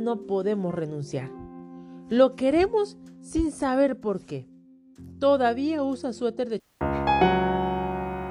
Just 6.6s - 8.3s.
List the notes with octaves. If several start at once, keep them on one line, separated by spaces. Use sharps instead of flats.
C#2
G#5
F#3 F#5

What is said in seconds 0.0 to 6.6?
no podemos renunciar. Lo queremos sin saber por qué. Todavía usa suéter de